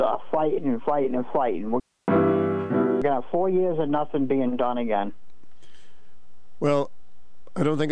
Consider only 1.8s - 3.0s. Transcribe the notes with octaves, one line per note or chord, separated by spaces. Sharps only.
G2 E3 G3 B3 E4
B2 G3 B3 E4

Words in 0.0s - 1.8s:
uh, fighting and fighting and fighting. We're